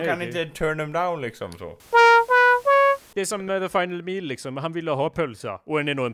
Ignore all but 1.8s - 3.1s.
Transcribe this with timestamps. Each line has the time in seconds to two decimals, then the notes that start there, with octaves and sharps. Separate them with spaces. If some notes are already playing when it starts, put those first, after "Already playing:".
1.93 A#4
2.29 B4
2.66 C#5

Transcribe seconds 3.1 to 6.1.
Det är som med The Final Meal liksom, han ville ha pölsa och en enorm